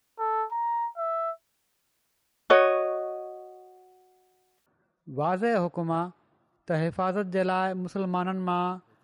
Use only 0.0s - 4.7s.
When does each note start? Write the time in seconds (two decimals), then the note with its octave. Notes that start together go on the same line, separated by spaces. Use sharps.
0.19 A4
0.52 A#5
0.97 E5
2.50 F#4 C#5 D#5